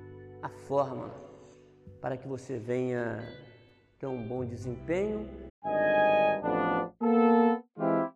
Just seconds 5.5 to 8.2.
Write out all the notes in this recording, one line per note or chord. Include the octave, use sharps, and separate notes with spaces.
G#1 G2 D3 D#5 G#5
A1 F2 F3 B3 D4
A#3 B3 A4
E3 G#3 C4 E4 F4 G4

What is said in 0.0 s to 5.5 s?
a forma para que você venha ter um bom desempenho